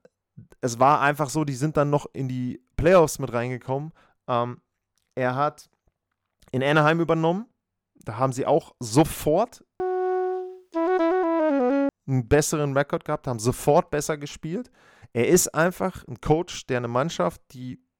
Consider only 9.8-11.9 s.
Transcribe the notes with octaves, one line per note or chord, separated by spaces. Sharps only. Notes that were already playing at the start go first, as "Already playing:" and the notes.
Already playing: F#4
E4
F#4
E4
F#4
E4
D#4
C#4
B3
C#4